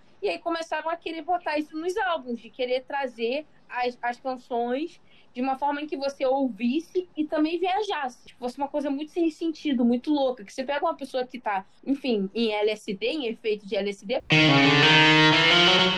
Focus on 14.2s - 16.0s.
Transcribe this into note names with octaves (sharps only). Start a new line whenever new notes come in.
D#3
C#3
D3
D#3
E3
F3
F#3
F#3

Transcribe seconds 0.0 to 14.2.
E aí começaram a querer botar isso nos álbuns, de querer trazer as, as canções de uma forma em que você ouvisse e também viajasse. Tipo, fosse uma coisa muito sem sentido, muito louca. Que você pega uma pessoa que tá, enfim, em LSD, em efeito de LSD, a